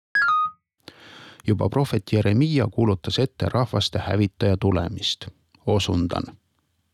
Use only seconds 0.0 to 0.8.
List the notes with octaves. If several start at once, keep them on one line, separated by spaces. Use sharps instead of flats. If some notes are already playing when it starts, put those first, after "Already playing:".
G#6
F6
D#6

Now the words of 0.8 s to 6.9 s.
juba prohvet Jeremiia kuulutas ette rahvaste hävitaja tulemist, osundan